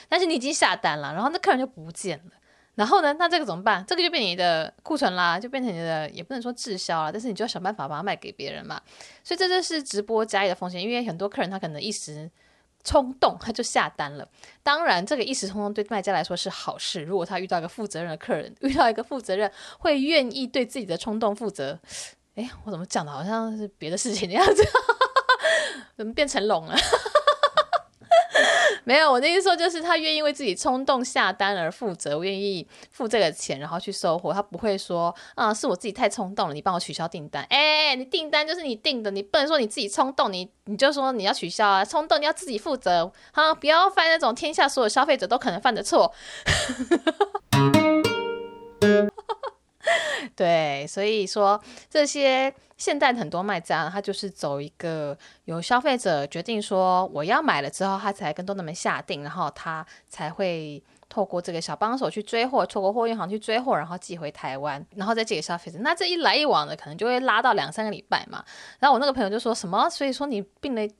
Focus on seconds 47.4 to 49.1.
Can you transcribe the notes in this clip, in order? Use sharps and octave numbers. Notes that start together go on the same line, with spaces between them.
C#3
D#4
A#4
G#3